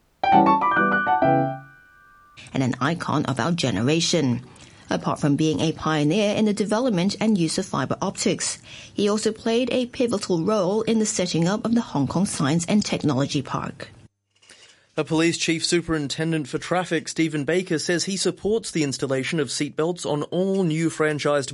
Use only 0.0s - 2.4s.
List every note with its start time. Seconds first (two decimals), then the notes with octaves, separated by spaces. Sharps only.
0.23 G5
0.32 E3 G3 C#4 F#5 A5
0.46 A5 C#6
0.61 B5 D6
0.71 G6
0.76 E3 G3 B3 E4 D6 F#6
0.92 D6 F#6
1.07 F#5 A5
1.22 C#3 E3 B3 E5 G5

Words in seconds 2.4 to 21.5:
and an icon of our generation. Apart from being a pioneer in the development and use of fiber optics, he also played a pivotal role in the setting up of the Hong Kong Science and Technology Park. A police chief superintendent for traffic, Stephen Baker, says he supports the installation of seatbelts on all new franchised